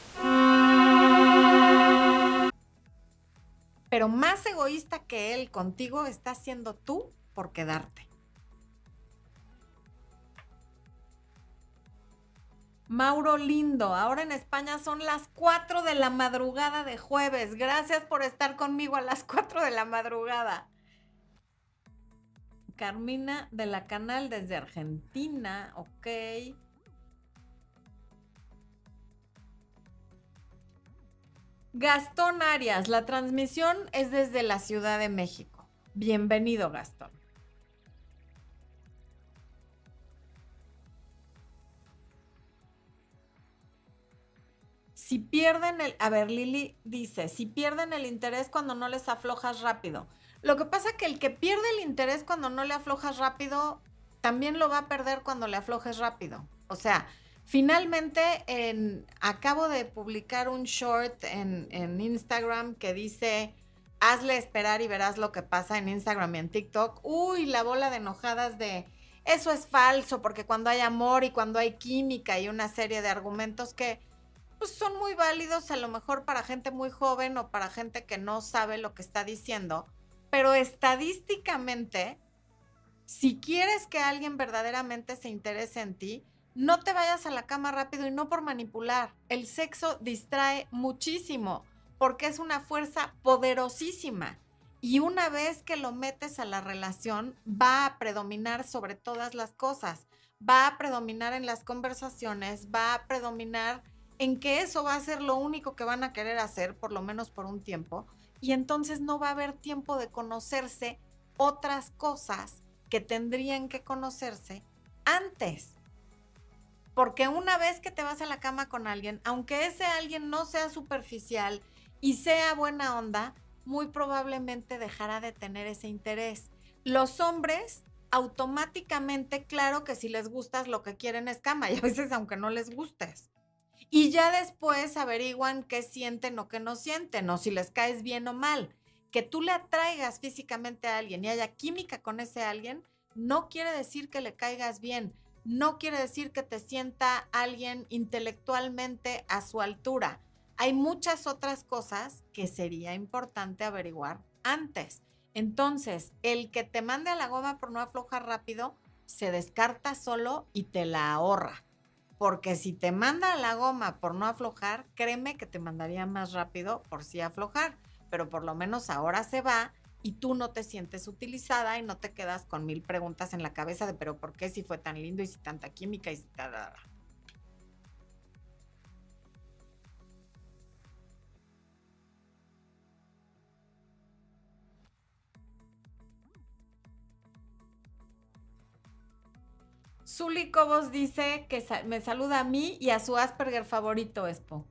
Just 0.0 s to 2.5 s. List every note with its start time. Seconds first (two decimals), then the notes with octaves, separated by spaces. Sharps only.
0.20 C4 F#4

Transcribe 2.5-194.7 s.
pero más egoísta que él contigo está siendo tú por quedarte. Mauro Lindo, ahora en España son las 4 de la madrugada de jueves. Gracias por estar conmigo a las 4 de la madrugada. Carmina de la Canal desde Argentina, ok. Gastón Arias, la transmisión es desde la Ciudad de México. Bienvenido, Gastón. Si pierden el, a ver, Lili dice, si pierden el interés cuando no les aflojas rápido. Lo que pasa que el que pierde el interés cuando no le aflojas rápido, también lo va a perder cuando le aflojes rápido. O sea, Finalmente, acabo de publicar un short en, Instagram que dice, hazle esperar y verás lo que pasa en Instagram y en TikTok. Uy, la bola de enojadas de, eso es falso, porque cuando hay amor y cuando hay química y una serie de argumentos que pues son muy válidos a lo mejor para gente muy joven o para gente que no sabe lo que está diciendo, pero estadísticamente, si quieres que alguien verdaderamente se interese en ti, no te vayas a la cama rápido y no por manipular. El sexo distrae muchísimo porque es una fuerza poderosísima. Y una vez que lo metes a la relación, va a predominar sobre todas las cosas. Va a predominar en las conversaciones, va a predominar en que eso va a ser lo único que van a querer hacer, por lo menos por un tiempo. Y entonces no va a haber tiempo de conocerse otras cosas que tendrían que conocerse antes. Porque una vez que te vas a la cama con alguien, aunque ese alguien no sea superficial y sea buena onda, muy probablemente dejará de tener ese interés. Los hombres automáticamente, claro que si les gustas, lo que quieren es cama y a veces aunque no les gustes. Y ya después averiguan qué sienten o qué no sienten, o si les caes bien o mal. Que tú le atraigas físicamente a alguien y haya química con ese alguien, no quiere decir que le caigas bien, no quiere decir que te sienta alguien intelectualmente a su altura hay muchas otras cosas que sería importante averiguar antes. Entonces, el que te mande a la goma por no aflojar rápido, se descarta solo y te la ahorra. Porque si te manda a la goma por no aflojar, créeme que te mandaría más rápido por sí aflojar. Pero por lo menos ahora se va y tú no te sientes utilizada y no te quedas con mil preguntas en la cabeza de pero ¿por qué si fue tan lindo y si tanta química y si tal? Zuli Cobos dice que me saluda a mí y a su Asperger favorito, Expo.